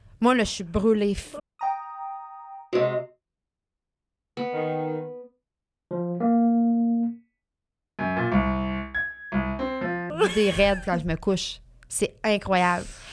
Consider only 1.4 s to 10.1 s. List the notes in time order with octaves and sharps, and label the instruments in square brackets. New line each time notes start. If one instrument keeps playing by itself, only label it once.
[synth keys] G5 A#5 D#6
[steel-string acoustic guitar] C3 G#3 [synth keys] F#4 D#5
[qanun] B3
[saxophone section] D#3
[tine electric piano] F3
A#3
[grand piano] F#2
A#2
C2
G#6
C2
C4
F3